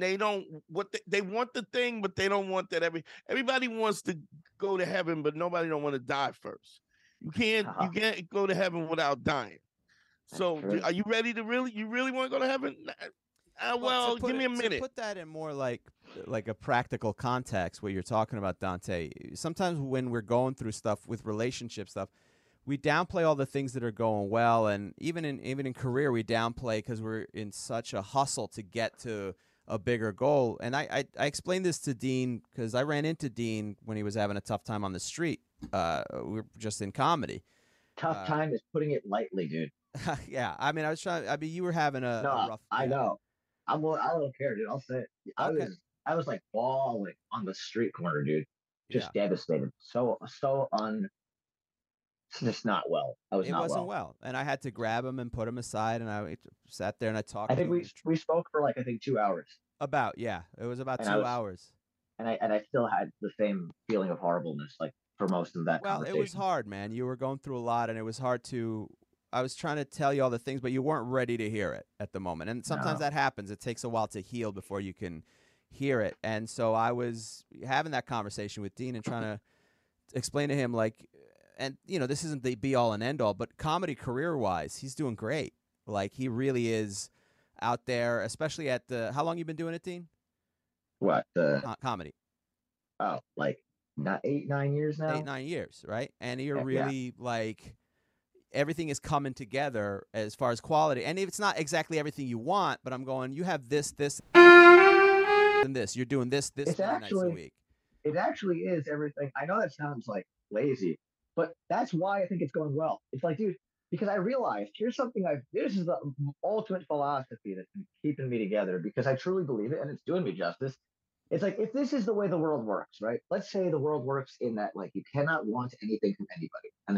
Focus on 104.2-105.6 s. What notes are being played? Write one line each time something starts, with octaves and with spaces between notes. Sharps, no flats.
F4
G4
G#4